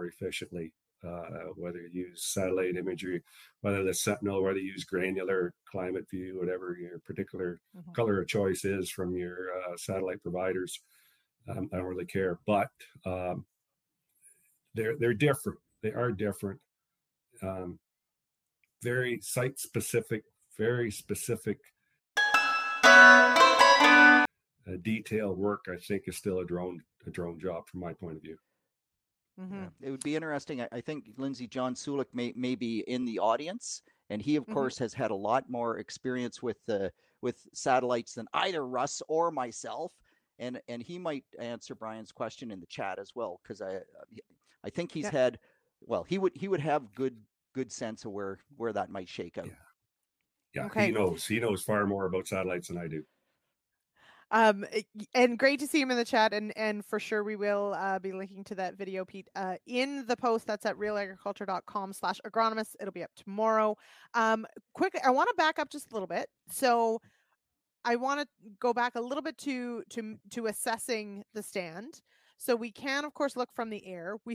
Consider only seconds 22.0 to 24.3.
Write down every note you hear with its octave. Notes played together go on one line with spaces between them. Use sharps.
G#5
E6
B3 B4 C#5 E5
E4 C5
C#5 B5
B3 D4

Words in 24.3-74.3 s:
uh, detailed work. I think is still a drone a drone job from my point of view. Mm-hmm. Yeah. It would be interesting. I, I, think Lyndsey John Sulik may may be in the audience, and he of mm-hmm. course has had a lot more experience with uh, with satellites than either Russ or myself. And and he might answer Brian's question in the chat as well because I I think he's yeah. had well, he would he would have good good sense of where where that might shake out. Yeah, yeah okay. he knows. He knows far more about satellites than I do. Um, and great to see him in the chat, and and for sure we will uh, be linking to that video, Pete, uh, in the post that's at realagriculture.com slash agronomist. It'll be up tomorrow. Um, quickly, I want to back up just a little bit. So I want to go back a little bit to to to assessing the stand. So we can, of course, look from the air. We